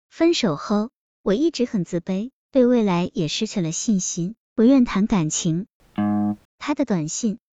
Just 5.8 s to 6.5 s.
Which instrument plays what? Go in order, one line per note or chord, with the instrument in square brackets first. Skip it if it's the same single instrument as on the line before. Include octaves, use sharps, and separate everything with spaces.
[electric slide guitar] G#2